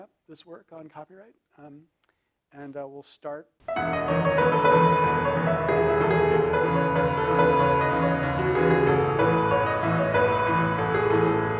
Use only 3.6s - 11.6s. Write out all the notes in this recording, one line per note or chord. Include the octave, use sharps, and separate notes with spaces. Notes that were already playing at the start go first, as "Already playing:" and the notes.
E5
E1 F#5
D#5
E2 D#3 C#5
C#5
E1 B4
A4
B4
E2 D#3
E1
C#5
E2 D#3
E5
E1 G#4
E4
E2 D#3 A4
G#4
D#2 A4
B4
C#3 E3
C#5
D#2 B4
A4
C#3 E3
B4
D#2 C#5
D#5
C#3 E3
C#5
D#2
F#4
C#3 E3 G#4
G#4
A1 A4
A2 E3 B4
A1 C#5
D#5
A2 E3 E5
C#5
A1 B4
A2 E3
A1 A4
G#4
A2 E3 A4
A4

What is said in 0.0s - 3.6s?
up this work on copyright, um, and uh, we'll start.